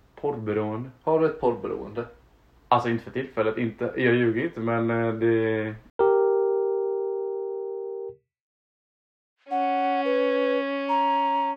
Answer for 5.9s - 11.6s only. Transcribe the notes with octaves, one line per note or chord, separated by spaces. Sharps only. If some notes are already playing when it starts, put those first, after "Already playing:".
G4 A#4
C#4 F#5
B4
A#5